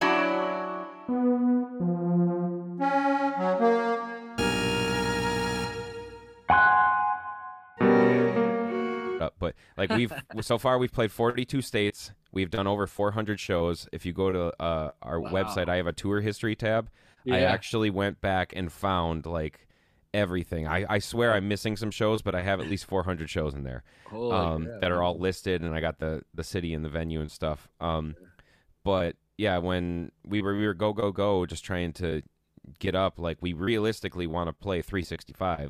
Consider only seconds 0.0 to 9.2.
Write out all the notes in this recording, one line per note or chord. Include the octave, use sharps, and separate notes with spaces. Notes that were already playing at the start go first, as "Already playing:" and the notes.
F#3 C#4 D4 E4 F#4 C#5
B3
F3
C#4
F#3
A#3
B1 G2 A#2 A#4 G#5 F6
F#5 G#5 C6 F#6
B2 G3 C#4 A#4
A#3
F#4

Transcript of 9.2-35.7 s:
up. But like we've so far we've played 42 states. We've done over 400 shows. If you go to uh, our Wow. website I have a tour history tab. I actually went back and found like everything. I, I swear I'm missing some shows but I have at least 400 shows in there um, that are all listed, and I got the the city and the venue and stuff. Um, but yeah, when we were we were go go go, just trying to get up, like we realistically want to play 365.